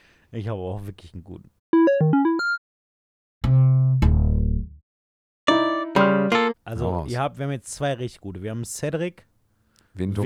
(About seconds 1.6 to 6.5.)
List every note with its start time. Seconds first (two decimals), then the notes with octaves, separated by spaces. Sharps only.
1.73 E4
1.87 C#5
2.01 D#3
2.13 C#4
2.25 E4
2.39 F6
3.44 C3
4.02 D1
5.48 D#4 E4 D5
5.96 C#3 G3 B5 C6 F6
6.32 A#3 F4 A4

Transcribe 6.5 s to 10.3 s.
Also, ihr habt, wir haben jetzt zwei richtig gute. Wir haben Cedric, Windhund.